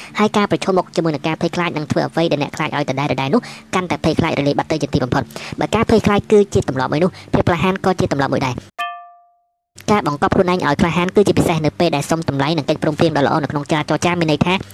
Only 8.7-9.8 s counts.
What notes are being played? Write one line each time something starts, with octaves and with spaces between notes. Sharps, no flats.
F5 D6 A6 D#7 E7 G7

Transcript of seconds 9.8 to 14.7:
ការបង្កប់ខ្លួនឯងឲ្យក្លាហានគឺជាពិសេសនៅពេលដែលសុំតម្លៃនិងកិច្ចព្រមព្រៀងដ៏ល្អនៅក្នុងការចរចាមានន័យថា